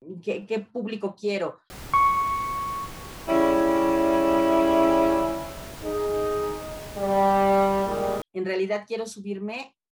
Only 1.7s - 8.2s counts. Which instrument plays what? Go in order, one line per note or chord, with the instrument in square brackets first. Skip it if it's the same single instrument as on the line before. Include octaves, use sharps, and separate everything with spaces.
[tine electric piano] C#6
[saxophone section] C#3 G3 C#4 E4
[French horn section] D#4 G#4
G3
A#2 D#3 G3 G#3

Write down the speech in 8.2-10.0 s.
En realidad quiero subirme.